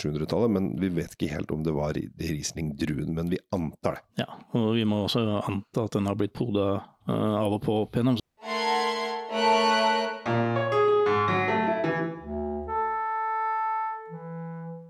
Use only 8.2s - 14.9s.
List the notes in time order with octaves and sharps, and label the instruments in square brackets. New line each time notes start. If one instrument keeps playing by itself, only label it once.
[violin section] A3 A4 A#4 F#5 C6 G#6
A3 A#4 C#5 F#6 D7
[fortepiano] A#2
C#5
G#4
G#4
G#2
F#3
A3
E4
E3
[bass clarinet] D2
A4
E3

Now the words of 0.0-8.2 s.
700-tallet, men vi vet ikke helt om det var Riesling-druen, men vi antar det. Ja, og vi må også anta at den har blitt poda uh, av og på opp igjennom,